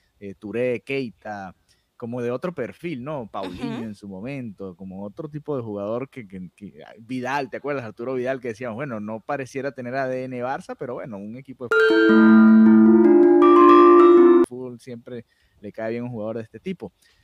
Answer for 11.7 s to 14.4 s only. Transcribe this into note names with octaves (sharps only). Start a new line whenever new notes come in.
A4 F6
G6
E4 F6
A3
A3
A3
E4
F4
D4
D4
F4 D6
D4 C6
D6
F4
E4 E6
C4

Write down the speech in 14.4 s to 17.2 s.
fútbol siempre le cae bien un jugador de este tipo.